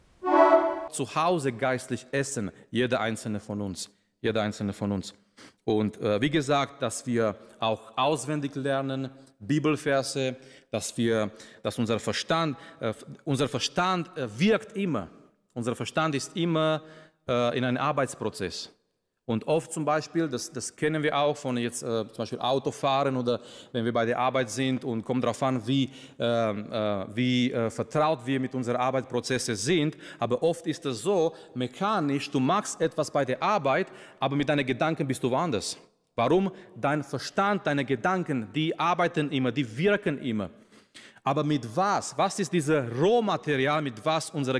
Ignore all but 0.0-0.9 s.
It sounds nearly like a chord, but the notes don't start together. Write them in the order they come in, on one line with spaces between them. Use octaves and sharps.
F#4 D4 E4 E5